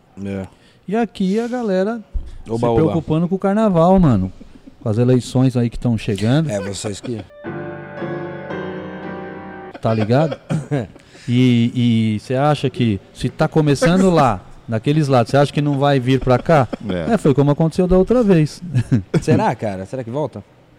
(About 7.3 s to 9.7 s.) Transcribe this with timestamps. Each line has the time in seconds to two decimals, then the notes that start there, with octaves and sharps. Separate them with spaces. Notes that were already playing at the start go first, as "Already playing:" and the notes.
Already playing: D5
7.44 G2 D3 F3
7.97 G2 D3 F3 C#5
8.50 F#2 D#3 G3 C5
9.02 F#2 D#3 G3 G4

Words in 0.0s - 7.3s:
É. e aqui a galera Oba, se oba. preocupando com o carnaval, mano. Com as eleições aí que estão chegando, É, vocês que...